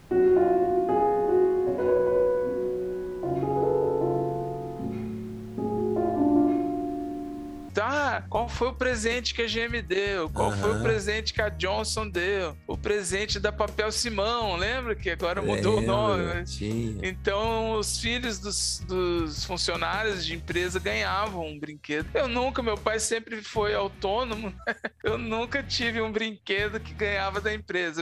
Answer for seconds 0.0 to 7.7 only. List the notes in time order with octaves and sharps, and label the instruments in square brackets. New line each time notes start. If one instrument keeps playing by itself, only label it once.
[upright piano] B2 F#3 F#4
F#4
F4
F#4
B2 F#3 G#4
F#4
B2 F#3 C#5
B4
C#5
B4
B2 F#3
C#3 F#3 F4
G#4
B4
A4
A4
C#3 F#3 F4
A2 F#3
A2 F#3 G#4
F#4
F4
F4
D4
B2 F#3 F4